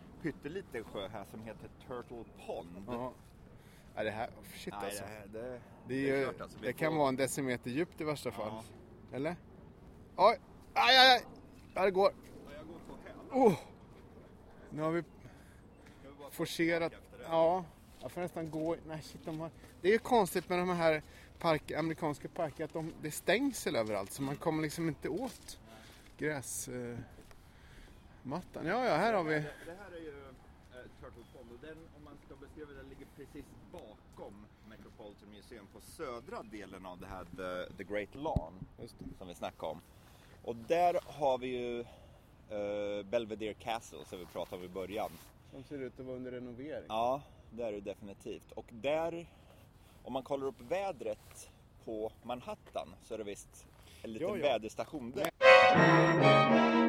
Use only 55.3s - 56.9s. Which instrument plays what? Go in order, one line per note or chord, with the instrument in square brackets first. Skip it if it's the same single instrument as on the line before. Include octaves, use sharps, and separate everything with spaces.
[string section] C5 C#5 D#5 E5 F#5 A#5
C2 D#3 F3 E4 A#6
C2 C#3 A3 D#5 G5 C#6
D#2 A#3 E4 A#4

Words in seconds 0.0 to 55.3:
pytteliten sjö här som heter Turtle Pond. ja. Ja, det här, shit Nej, alltså. det, det, Det, är ju, kört, alltså. Det kan vara en decimeter djupt i värsta fall. Ja. Eller? Oj! Aj, aj, aj! Ja, det går. Jag på. Oh! Nu har vi forcerat. Ja, jag får nästan gå. Nej, shit, de har... Det är ju konstigt med de här park, amerikanska parkerna att de, det är stängsel överallt så man kommer liksom inte åt gräsmattan. Eh, ja, ja, här har vi. Det, det här är ju eh, Turtle Pond och den, om man ska beskriva den, ligger precis bakom Metropolitan Museum på södra delen av det här The, the Great Lawn som vi snackade om. Och där har vi ju eh, Belvedere Castle som vi pratade om i början. De ser ut att vara under renovering. Ja, det är det definitivt. Och där, om man kollar upp vädret på Manhattan så är det visst en liten Ja, ja. väderstation där.